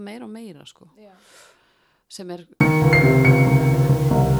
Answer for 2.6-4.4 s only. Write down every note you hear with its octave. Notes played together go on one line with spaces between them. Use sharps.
D#3 C#7
C#2
C7
C3
C#2 C#7
D#3
C#2
D#3
C2